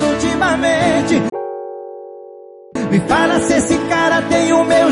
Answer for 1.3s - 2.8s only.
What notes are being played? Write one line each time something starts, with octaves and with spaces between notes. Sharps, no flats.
F#4 G#4 A#4 C#5 G5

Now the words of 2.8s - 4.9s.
Me fala se esse cara tem o meu